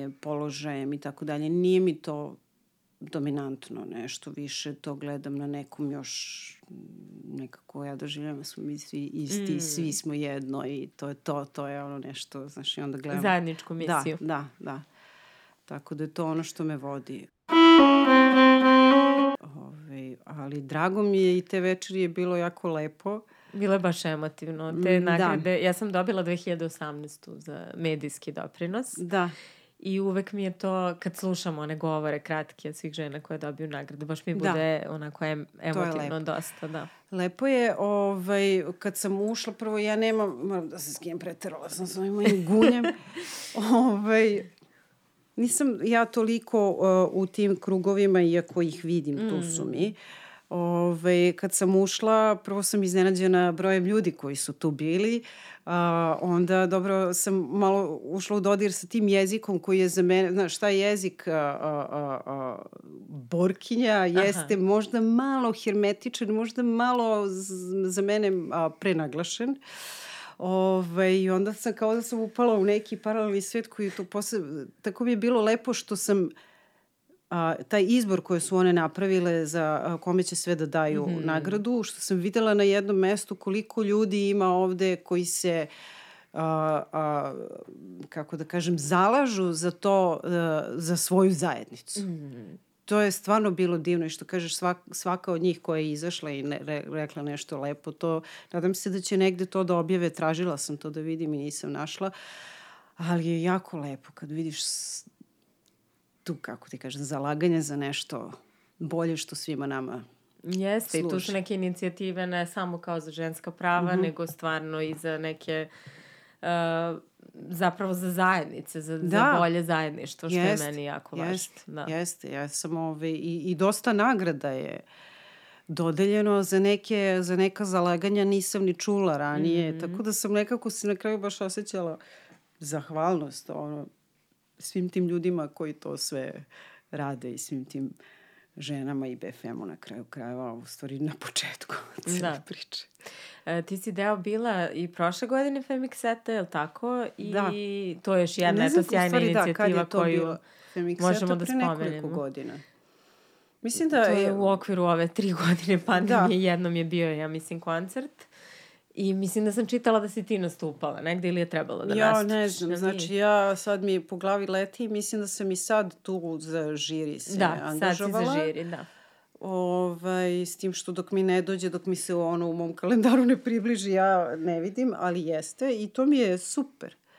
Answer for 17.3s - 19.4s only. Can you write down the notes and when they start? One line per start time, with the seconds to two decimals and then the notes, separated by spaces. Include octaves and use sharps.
17.51 E4
17.78 C#4
18.06 C4
18.34 C4
18.63 C4
18.91 C#4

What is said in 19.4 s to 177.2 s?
Ove, ovaj, ali drago mi je i te večeri je bilo jako lepo. Bilo je baš emotivno. Te mm, da. nagrade, da. ja sam dobila 2018. za medijski doprinos. Da. I uvek mi je to, kad slušam one govore kratke od svih žena koje dobiju nagrade, baš mi da. bude da. onako em, emotivno dosta, da. Lepo je, ovaj, kad sam ušla, prvo ja nemam, moram da se s kim preterala sam s ovim mojim gunjem, ovaj, Nisam ja toliko uh, u tim krugovima, iako ih vidim, mm. tu su mi. Ove, kad sam ušla, prvo sam iznenađena brojem ljudi koji su tu bili, a, onda dobro sam malo ušla u dodir sa tim jezikom koji je za mene, znaš šta je jezik a, a, a, borkinja, jeste Aha. možda malo hermetičan, možda malo z, za mene a, prenaglašen. Ove, I onda sam kao da sam upala u neki paralelni svet koji to posle, tako mi je bilo lepo što sam a, taj izbor koje su one napravile za a, kome će sve da daju mm -hmm. nagradu, što sam videla na jednom mestu koliko ljudi ima ovde koji se a, a, kako da kažem, zalažu za to, a, za svoju zajednicu. Mm -hmm to je stvarno bilo divno i što kažeš svak, svaka od njih koja je izašla i ne, re, rekla nešto lepo, to nadam se da će negde to da objave, tražila sam to da vidim i nisam našla, ali je jako lepo kad vidiš tu, kako ti kažem, zalaganje za nešto bolje što svima nama Jeste, služi. i tu su neke inicijative ne samo kao za ženska prava, mm -hmm. nego stvarno i za neke uh, zapravo za zajednice, za, da. za bolje zajedništvo, što jest, je meni jako važno. Da. jeste. Ja sam ove, i, i dosta nagrada je dodeljeno za neke, za neka zalaganja nisam ni čula ranije, mm -hmm. tako da sam nekako se na kraju baš osjećala zahvalnost ono, svim tim ljudima koji to sve rade i svim tim ženama i BFM-u na kraju krajeva, u stvari na početku cijele da. priče. E, ti si deo bila i prošle godine Femikseta, je li tako? I da. to je još jedna eto sjajna inicijativa da, koju možemo da spomenemo. pre nekoliko godina. Mislim da to je, je u okviru ove tri godine pandemije, da. jednom je bio, ja mislim, koncert. I mislim da sam čitala da si ti nastupala negde ili je trebalo da ja, nastupiš. Ja ne znam, znači ja sad mi po glavi leti i mislim da sam i sad tu za žiri se da, angažovala. Da, sad si za žiri, da. Ovaj, s tim što dok mi ne dođe, dok mi se ono u mom kalendaru ne približi, ja ne vidim, ali jeste i to mi je super.